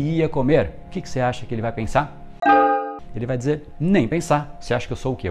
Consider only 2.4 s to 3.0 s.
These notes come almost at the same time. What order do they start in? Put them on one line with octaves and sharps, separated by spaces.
F5 D4 A4 C5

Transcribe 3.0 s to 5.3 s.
Ele vai dizer: nem pensar. Você acha que eu sou o quê?